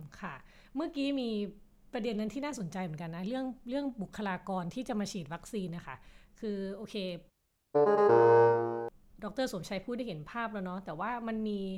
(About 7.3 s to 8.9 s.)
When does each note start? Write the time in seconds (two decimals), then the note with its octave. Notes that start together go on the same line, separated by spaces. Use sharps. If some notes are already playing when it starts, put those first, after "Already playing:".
7.74 D3
7.86 G#3
7.97 G#3
8.08 A#2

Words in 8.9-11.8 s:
ดรสมชัยพูดได้เห็นภาพแล้วเนาะแต่ว่ามันมี